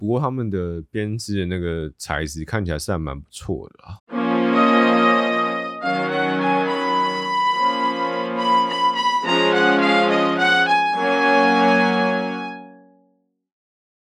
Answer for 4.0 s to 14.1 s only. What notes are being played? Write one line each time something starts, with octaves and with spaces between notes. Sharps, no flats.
F3 A#3 C#4
D#5
D#3 F#3 C#4 F5
F#5
G#5
B5
F3 A#3 C#4
B5
B5
B5
F3 G#3 C#4 A#5
F#5
F5
D#5
F#5
G#5
F#3 A#3 C#4